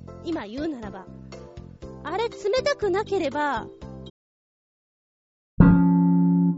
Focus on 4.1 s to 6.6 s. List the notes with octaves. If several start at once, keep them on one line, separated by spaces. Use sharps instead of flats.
F3 C#4